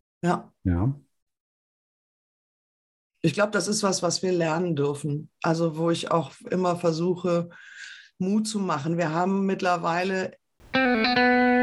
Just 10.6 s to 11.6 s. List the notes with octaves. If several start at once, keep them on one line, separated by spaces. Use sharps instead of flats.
C4
B3
A3
B3
B3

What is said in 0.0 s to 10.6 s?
Ja. Ja. Ich glaube, das ist was, was wir lernen dürfen. Also wo ich auch immer versuche, Mut zu machen. Wir haben mittlerweile